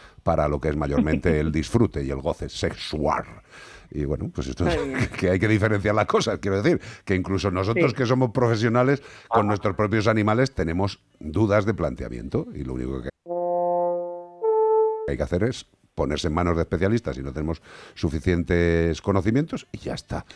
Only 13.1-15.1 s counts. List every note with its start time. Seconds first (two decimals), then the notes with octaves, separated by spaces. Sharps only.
13.28 F3
14.43 A4